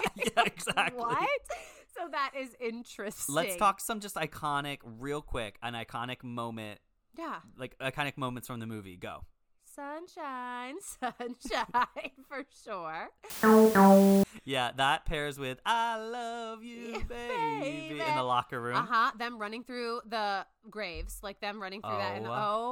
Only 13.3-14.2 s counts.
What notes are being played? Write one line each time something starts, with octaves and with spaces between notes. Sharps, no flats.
A3
G3